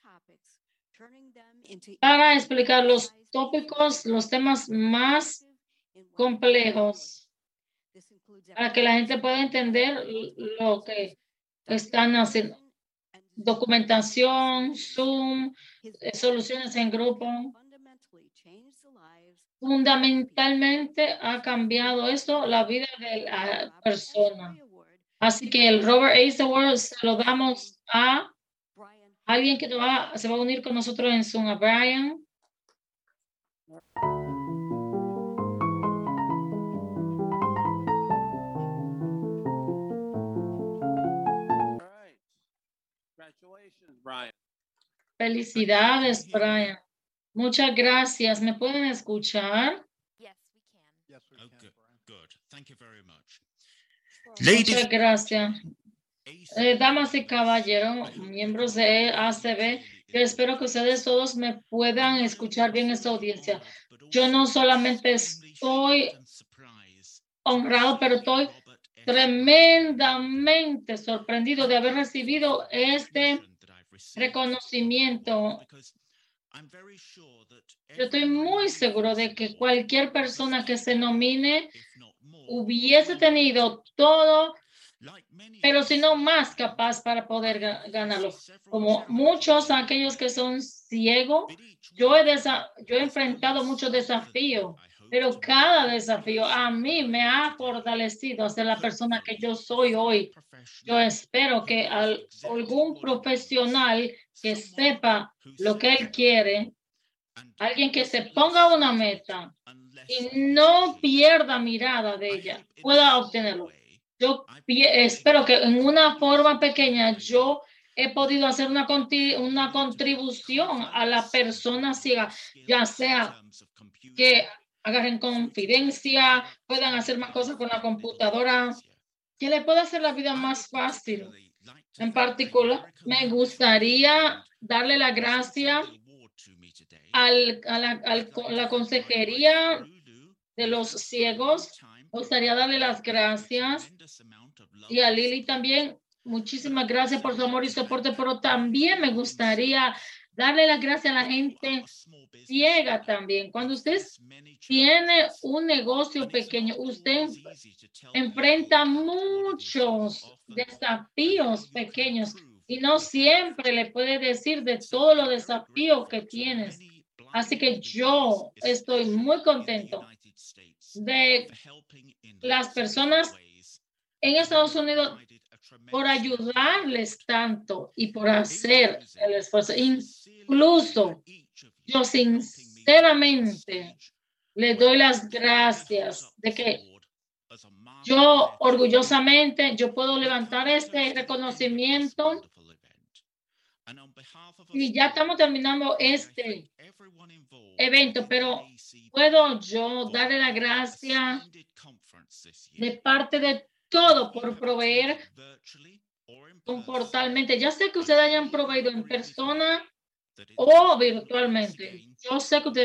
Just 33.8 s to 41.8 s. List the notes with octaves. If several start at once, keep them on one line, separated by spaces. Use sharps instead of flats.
A#5
D2 B5
C#3
E3
A#2
G3
A#3
G#2 C6
E3 C#6
G#3 C6
C#3 B5
A#5
E3 B5
G#3
G2
E3
G3
B5
G#2 C6
A#5
E3 B5
A3 A#5
C2 A5
C3
D#3
C#3
E3
A3
C3 A#5
F3
A#3
A2
F3
A3
C#3 F5
F5
F3 F#5
A3 G#5
A#2 A5
G#5